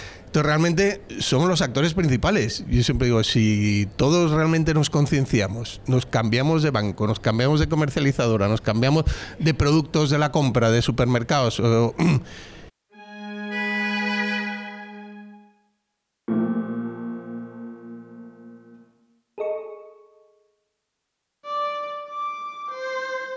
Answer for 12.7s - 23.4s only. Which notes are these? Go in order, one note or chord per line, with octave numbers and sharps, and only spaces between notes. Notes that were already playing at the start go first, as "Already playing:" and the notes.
G#3 G#5
B4
A#2 F3 A3 G4
G#4 A4 D#5 C#6
D5
D6
C5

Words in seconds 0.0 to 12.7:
Entonces realmente somos los actores principales. Yo siempre digo, si todos realmente nos concienciamos, nos cambiamos de banco, nos cambiamos de comercializadora, nos cambiamos de productos de la compra, de supermercados,